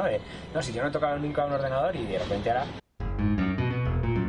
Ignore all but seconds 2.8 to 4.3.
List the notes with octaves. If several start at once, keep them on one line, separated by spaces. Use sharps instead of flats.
F#1
G#2
F#2
B2
B2
E1
A#2
F#2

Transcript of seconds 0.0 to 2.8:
De, no, si yo no he tocado nunca un ordenador y de repente ahora